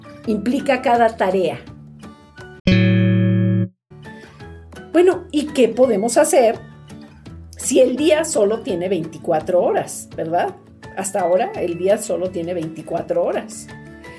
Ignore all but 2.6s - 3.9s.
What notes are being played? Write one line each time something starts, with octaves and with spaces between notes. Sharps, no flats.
A2 F#3